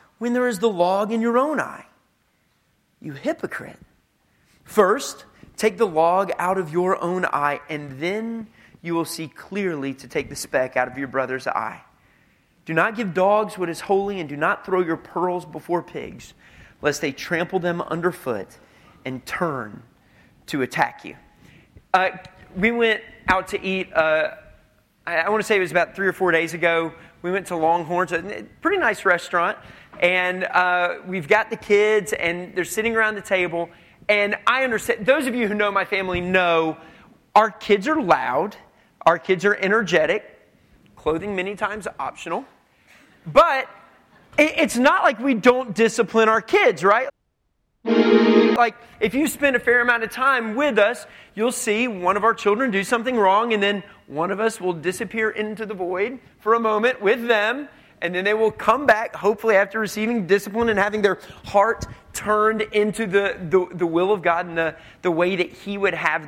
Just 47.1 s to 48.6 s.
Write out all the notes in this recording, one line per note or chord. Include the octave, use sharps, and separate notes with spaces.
A3 A#3 D#4 F4 G#4 A#4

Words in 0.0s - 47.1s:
when there is the log in your own eye? You hypocrite. First, take the log out of your own eye, and then you will see clearly to take the speck out of your brother's eye. Do not give dogs what is holy, and do not throw your pearls before pigs, lest they trample them underfoot and turn to attack you. Uh, we went out to eat. Uh, I want to say it was about three or four days ago. We went to Longhorns, a pretty nice restaurant, and uh, we've got the kids, and they're sitting around the table. And I understand, those of you who know my family know our kids are loud, our kids are energetic, clothing many times optional, but it's not like we don't discipline our kids, right?